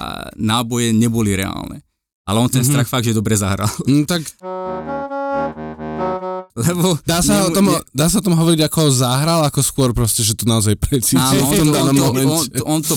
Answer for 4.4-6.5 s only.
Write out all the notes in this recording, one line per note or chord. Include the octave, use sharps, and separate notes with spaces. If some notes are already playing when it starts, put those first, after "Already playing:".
F#3
D#2
C#4
C#4
D#2
D#2
D#2
F#3
F#3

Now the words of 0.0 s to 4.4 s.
náboje neboli reálne. Ale on ten Mhm. strach fakt, že dobre zahral. Mm, tak